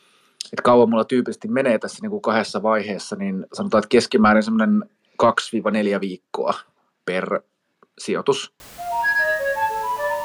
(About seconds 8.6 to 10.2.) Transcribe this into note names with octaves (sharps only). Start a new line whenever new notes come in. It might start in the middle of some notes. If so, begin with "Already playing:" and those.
F5
A#5
G#6
D#5
C#5
A5
A4
B5
D5
A#5